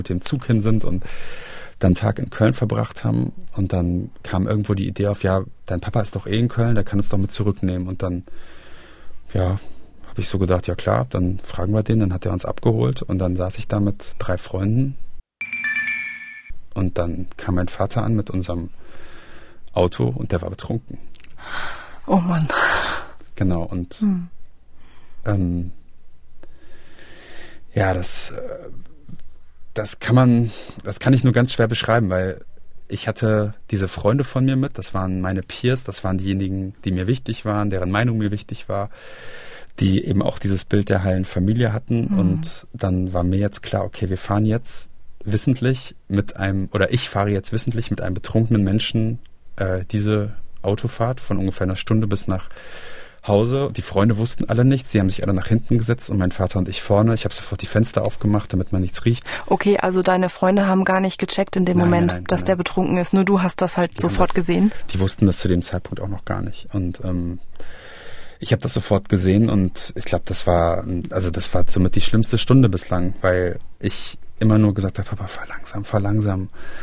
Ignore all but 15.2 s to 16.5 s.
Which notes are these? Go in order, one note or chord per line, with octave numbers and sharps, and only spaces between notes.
D7
D7
A6
D7
C#7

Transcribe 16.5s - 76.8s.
und dann kam mein Vater an mit unserem Auto und der war betrunken. Oh Mann. Genau, und hm. ähm, ja, das, äh, das kann man, das kann ich nur ganz schwer beschreiben, weil ich hatte diese Freunde von mir mit, das waren meine Peers, das waren diejenigen, die mir wichtig waren, deren Meinung mir wichtig war, die eben auch dieses Bild der heilen Familie hatten. Mhm. Und dann war mir jetzt klar, okay, wir fahren jetzt wissentlich mit einem, oder ich fahre jetzt wissentlich mit einem betrunkenen Menschen äh, diese Autofahrt von ungefähr einer Stunde bis nach Hause. Die Freunde wussten alle nichts. Sie haben sich alle nach hinten gesetzt und mein Vater und ich vorne. Ich habe sofort die Fenster aufgemacht, damit man nichts riecht. Okay, also deine Freunde haben gar nicht gecheckt in dem nein, Moment, nein, dass nein. der betrunken ist. Nur du hast das halt die sofort das, gesehen. Die wussten das zu dem Zeitpunkt auch noch gar nicht. Und ähm, ich habe das sofort gesehen und ich glaube, das war, also das war somit die schlimmste Stunde bislang, weil ich immer nur gesagt habe, Papa, fahr langsam, fahr langsam.